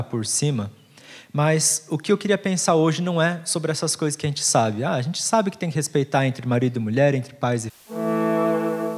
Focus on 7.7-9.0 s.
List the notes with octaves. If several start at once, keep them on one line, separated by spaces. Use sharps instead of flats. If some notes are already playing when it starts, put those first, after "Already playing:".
E3 A3